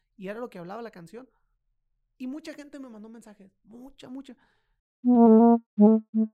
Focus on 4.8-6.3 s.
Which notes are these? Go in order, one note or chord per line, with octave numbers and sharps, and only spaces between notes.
B3
A#3
A3
A#3
G#3
A3
A3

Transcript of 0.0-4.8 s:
Y era lo que hablaba la canción. Y mucha gente me mandó mensajes, mucha, mucha.